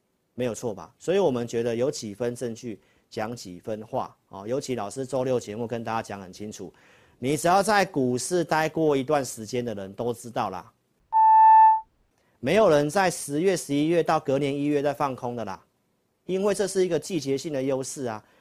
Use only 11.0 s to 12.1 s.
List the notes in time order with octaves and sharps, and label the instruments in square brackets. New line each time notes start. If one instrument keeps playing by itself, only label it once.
[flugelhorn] A5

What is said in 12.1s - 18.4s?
没有人在十月、十一月到隔年一月再放空的啦，因为这是一个季节性的优势啊。